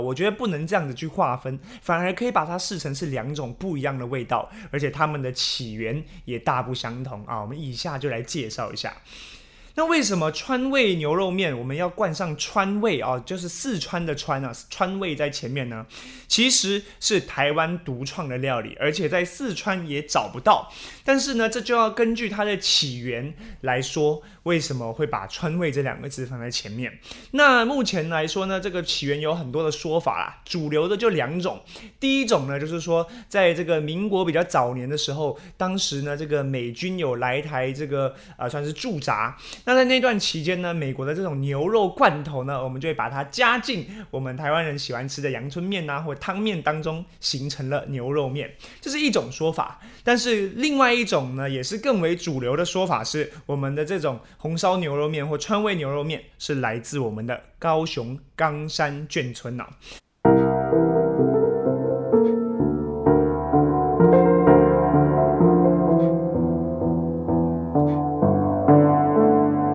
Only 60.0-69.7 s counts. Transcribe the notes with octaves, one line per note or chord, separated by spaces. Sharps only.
C2 A#4
E3 A#4
A#4
C3 A4
A4
A#4
C3 C5
A#4
C5
A#3 A4
D2
D2 A#4
D3
F3 A#4
C5
A#4
D2 A#4
D3
E5
F3 A#4
C5
E3
E2
E2
E2
D3 D5
G1
D3 D5
A3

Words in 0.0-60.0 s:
我觉得不能这样子去划分，反而可以把它视成是两种不一样的味道，而且它们的起源也大不相同啊。我们以下就来介绍一下。那为什么川味牛肉面我们要冠上川味啊？就是四川的川啊，川味在前面呢？其实是台湾独创的料理，而且在四川也找不到。但是呢，这就要根据它的起源来说，为什么会把川味这两个字放在前面？那目前来说呢，这个起源有很多的说法啦，主流的就两种。第一种呢，就是说在这个民国比较早年的时候，当时呢，这个美军有来台这个啊，算是驻扎。那在那段期间呢，美国的这种牛肉罐头呢，我们就会把它加进我们台湾人喜欢吃的阳春面呐或汤面当中，形成了牛肉面，这是一种说法。但是另外一种呢，也是更为主流的说法是，我们的这种红烧牛肉面或川味牛肉面是来自我们的高雄冈山眷村呐。